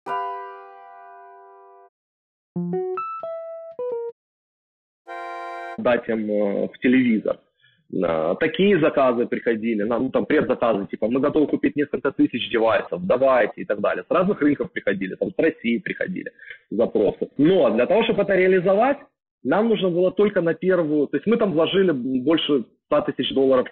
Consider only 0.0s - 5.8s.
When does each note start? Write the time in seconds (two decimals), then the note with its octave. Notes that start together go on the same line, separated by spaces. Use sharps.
0.06 G4 B4 F5
2.56 F3
2.73 F#4
2.97 E6
3.23 E5
3.79 B4
3.92 A#4
5.08 F4 A#4 C5 G5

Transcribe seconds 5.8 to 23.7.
дать им а, в телевизор. А, такие заказы приходили, ну там предзаказы, типа мы готовы купить несколько тысяч девайсов, давайте и так далее. С разных рынков приходили, там с России приходили запросы. Но для того, чтобы это реализовать, нам нужно было только на первую, то есть мы там вложили больше 100 тысяч долларов